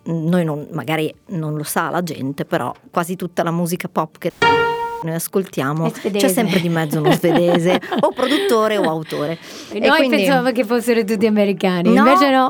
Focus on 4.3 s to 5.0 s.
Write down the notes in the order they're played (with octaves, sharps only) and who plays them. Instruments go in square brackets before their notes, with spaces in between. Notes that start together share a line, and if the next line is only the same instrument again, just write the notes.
[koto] A#4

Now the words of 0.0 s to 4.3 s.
Noi non- magari non lo sa la gente, però quasi tutta la musica pop che